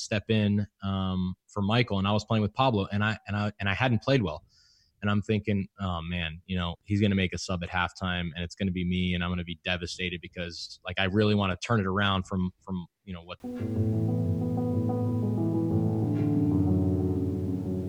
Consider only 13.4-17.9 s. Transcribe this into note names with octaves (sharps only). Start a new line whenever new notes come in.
B3
A2
A2
E3
B3
A2
B3
B3
A2
B3
A2
G#3
E3
E3
A2
E3
D3
D3
F#2
F#2
F#3
F#3
F#3
F#2
F#2
F#2
F#3